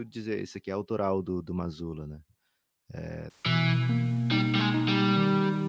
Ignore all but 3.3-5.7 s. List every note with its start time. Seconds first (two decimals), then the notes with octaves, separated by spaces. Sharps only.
3.46 B2 E3
3.89 A#3
4.31 G3 D#4
4.55 G3
4.59 G#3
4.74 D#4
4.88 G3
5.16 D#3